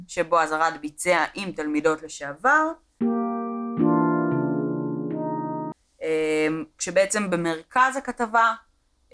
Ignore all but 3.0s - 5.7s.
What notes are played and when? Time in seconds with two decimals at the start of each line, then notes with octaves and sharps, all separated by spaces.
3.01 A#3 G4
3.77 E3 A#3 D4 F4
4.31 C#3
5.11 D#4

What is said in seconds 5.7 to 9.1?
אה, כשבעצם במרכז הכתבה